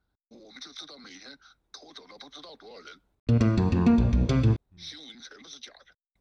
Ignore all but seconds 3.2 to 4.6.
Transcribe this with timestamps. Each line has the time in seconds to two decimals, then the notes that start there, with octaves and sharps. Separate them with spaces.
3.29 A#2
3.41 A2
3.57 F#2
3.72 F2
3.86 A#3
3.98 A#1
4.13 B1
4.29 C3
4.43 A2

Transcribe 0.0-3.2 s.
我们就知道每天拖走了不知道多少人，